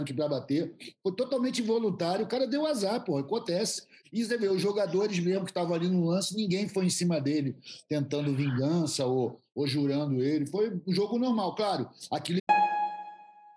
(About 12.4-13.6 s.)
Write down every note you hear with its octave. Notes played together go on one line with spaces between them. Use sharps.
G#5